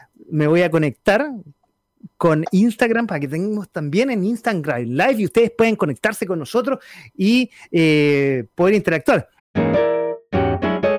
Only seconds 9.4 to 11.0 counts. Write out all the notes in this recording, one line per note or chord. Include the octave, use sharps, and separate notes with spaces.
G#2 E3 G#3 A#3 C#4 D#4
E4 A#4 D5
E2 G#2 C#4 F#4 G4 F#5
F#3 G#3 C#4 D4 E4 G#4
G#3 A4 C#5 D#5